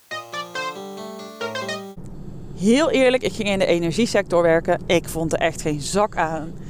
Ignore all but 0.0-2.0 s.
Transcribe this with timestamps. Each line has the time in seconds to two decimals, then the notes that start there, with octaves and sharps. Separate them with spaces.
0.11 A#2 D#5
0.33 F3 D5
0.54 D3 C5
0.75 G3
0.97 A3
1.19 D4
1.40 A2 A#4
1.55 C5
1.61 G3
1.68 D#5